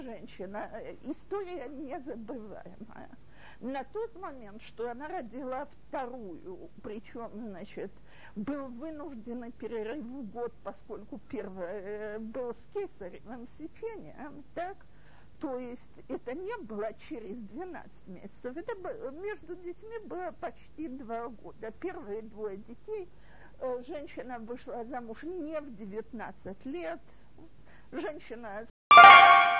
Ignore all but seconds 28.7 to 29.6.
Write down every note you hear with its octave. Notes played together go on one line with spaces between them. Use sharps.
D6
F5
G5
C#6